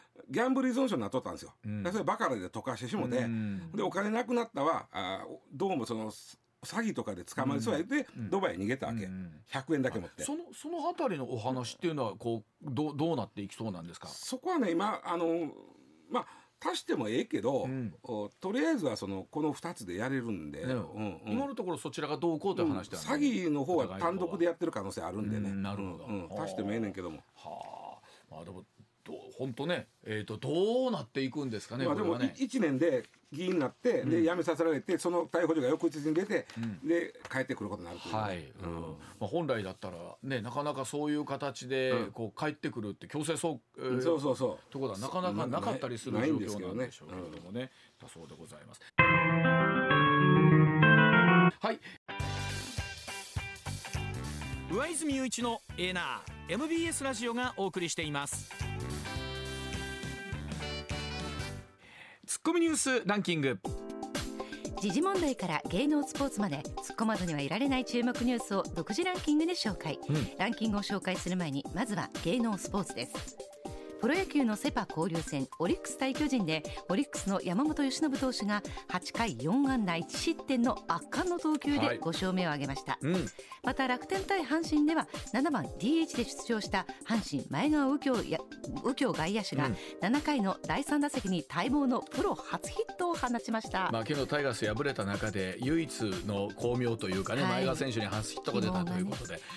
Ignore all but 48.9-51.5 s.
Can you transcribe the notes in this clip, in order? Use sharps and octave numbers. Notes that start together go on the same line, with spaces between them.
E3 C5
E3
E3
C4
G3
C4
D3 C#5
D3
F#3
D#3
D#3
D#3
A3 C5
C4 B4
F3 A#4
E3 F#4